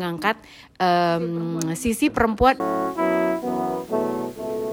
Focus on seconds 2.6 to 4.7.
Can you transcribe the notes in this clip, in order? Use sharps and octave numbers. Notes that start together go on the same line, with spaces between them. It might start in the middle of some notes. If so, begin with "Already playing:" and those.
Already playing: A2 F#3 A3 C#4 F#4
F#2 F#3 B3 E4
F#2 E3 B3
E2 B2 F#3 A3
C#2 B2 A3